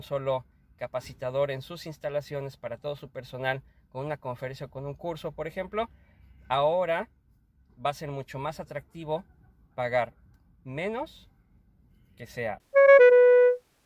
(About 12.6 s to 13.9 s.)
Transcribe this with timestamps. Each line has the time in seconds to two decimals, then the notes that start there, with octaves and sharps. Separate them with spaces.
12.75 C#5
12.87 C#5
12.99 B4
13.11 B4